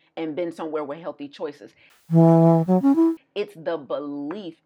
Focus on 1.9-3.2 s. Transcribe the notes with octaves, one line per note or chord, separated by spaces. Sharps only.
E3
F#3
C#4
E4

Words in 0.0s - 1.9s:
and been somewhere with healthy choices.